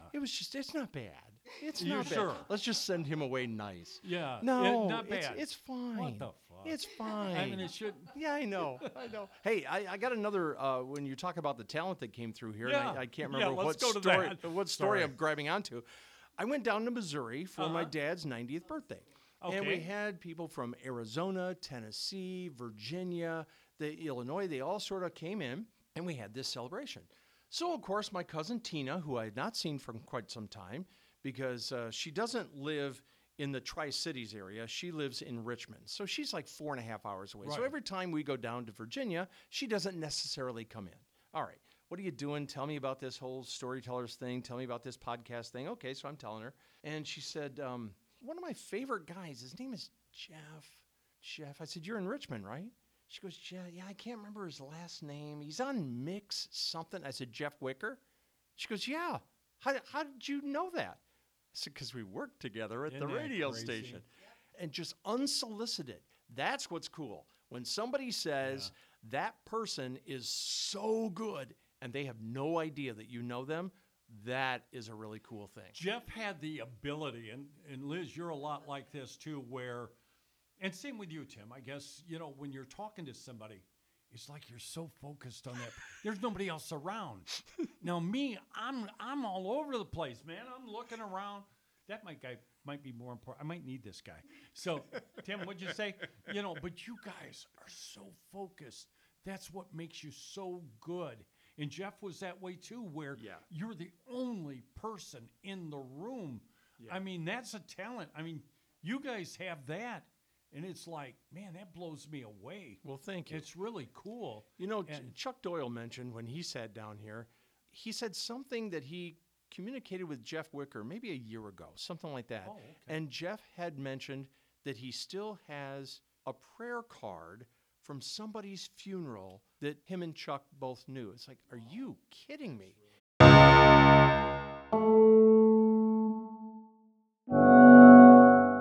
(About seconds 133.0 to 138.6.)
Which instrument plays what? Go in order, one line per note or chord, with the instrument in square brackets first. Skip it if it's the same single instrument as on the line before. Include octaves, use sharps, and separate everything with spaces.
[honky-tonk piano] C#2
[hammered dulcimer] A3
[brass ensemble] G1 B3 C#4 E5 F#5